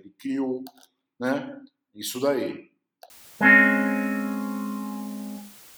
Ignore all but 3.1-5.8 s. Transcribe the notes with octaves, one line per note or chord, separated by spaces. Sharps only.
G#3 C4 C#4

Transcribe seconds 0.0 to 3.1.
Ele criou né, isso daí.